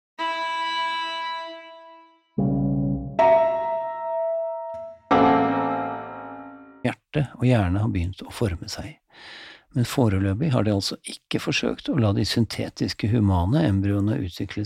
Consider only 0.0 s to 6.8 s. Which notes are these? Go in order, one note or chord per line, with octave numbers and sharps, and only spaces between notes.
E4 B5
B1 C#3 G3
E5 A#5
A1 A#3 C4 A4 F#5 D6